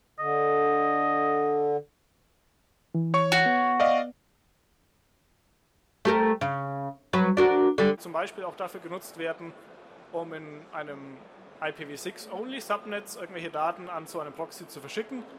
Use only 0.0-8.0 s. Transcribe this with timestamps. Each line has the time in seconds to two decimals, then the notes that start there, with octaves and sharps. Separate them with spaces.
0.19 D3 D#5
2.95 E3
3.14 C#5 C#6
3.32 F#4
3.46 B3
3.80 D5 D#5 F5
6.05 A3 G4 A#4
6.41 C#3
7.13 F#3 B4
7.37 D4 F#4 A#4
7.78 D3 G3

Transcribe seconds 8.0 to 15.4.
zum Beispiel auch dafür genutzt werden, um in einem IPv6-Only-Subnetz irgendwelche Daten an so einen Proxy zu verschicken,